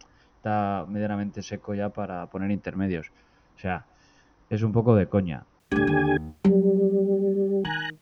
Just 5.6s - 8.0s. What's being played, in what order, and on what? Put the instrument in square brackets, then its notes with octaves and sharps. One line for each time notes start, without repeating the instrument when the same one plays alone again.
[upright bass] D2 A2 [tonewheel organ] D3 G4 G#5
[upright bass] D#2
[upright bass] F#3 A#3 [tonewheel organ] G3
[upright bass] D#3 [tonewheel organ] G#5 A#5 F#6